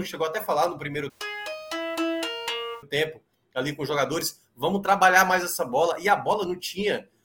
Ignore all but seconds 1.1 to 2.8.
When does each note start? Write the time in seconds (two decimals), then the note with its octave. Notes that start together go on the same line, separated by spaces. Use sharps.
1.21 G#4
1.46 D#5
1.71 E4
1.97 E4
2.23 A#4
2.48 A#3